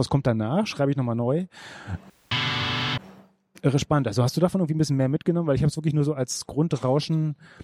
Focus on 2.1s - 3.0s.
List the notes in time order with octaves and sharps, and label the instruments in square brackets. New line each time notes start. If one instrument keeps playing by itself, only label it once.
[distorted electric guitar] B2 D3